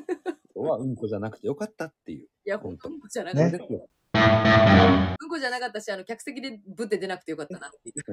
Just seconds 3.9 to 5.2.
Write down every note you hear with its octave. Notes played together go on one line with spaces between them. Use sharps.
A2
A2
G2
F#2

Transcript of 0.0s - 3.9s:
今日はうんこじゃなくてよかったっていう。いや、本当うんこじゃなかった。ねですよ。